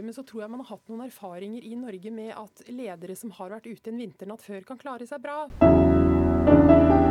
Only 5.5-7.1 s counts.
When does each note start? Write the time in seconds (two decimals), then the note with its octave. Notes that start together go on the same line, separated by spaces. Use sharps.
5.61 E2 C#3 F#3 E4 E5
6.47 E2 C#3 E3 D4 D5
6.69 E4 E5
6.90 G4 G5